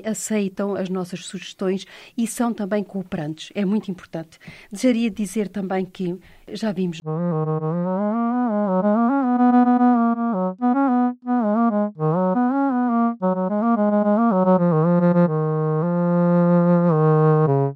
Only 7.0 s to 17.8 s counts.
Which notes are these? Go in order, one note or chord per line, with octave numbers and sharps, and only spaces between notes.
D#3
F3
D#3
D#3
D#3
F3
F#3
G#3
A#3
B3
G#3
F#3
G#3
A#3
C#4
B3
B3
B3
B3
B3
A#3
A#3
F#3
B3
C#4
B3
B3
G#3
A#3
G#3
D#3
F#3
B3
C#4
B3
A#3
F#3
F#3
G#3
A#3
G#3
G#3
G#3
A#3
F#3
F#3
F3
D#3
F3
F3
F3
D#3
F3
D#3
C#3